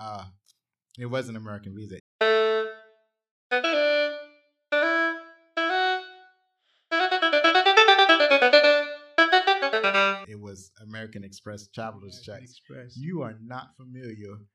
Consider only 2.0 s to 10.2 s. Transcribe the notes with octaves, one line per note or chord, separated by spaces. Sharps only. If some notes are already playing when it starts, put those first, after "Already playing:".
A3
B3
E4
D4
D4
E4
E4
F#4
E4
F#4
F#4
E4
D4
E4
F#4
G4
A4
G4
G4
E4
D4
C#4
B3
D4
D4
E4
F#4
G4
C#4
A3
G3
G3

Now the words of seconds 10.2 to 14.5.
It was American Express Travelers American Checks. Express. You are not familiar